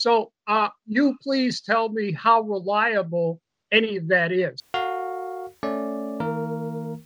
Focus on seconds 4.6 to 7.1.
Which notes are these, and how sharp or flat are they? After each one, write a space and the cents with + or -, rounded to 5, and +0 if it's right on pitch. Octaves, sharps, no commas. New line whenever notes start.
F#4 -5 A4 +45 F5 +10
A3 +0 C#4 +0 D5 +0
D#3 +45 A#3 -30 A#4 +0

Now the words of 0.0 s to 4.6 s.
So, uh, you please tell me how reliable any of that is.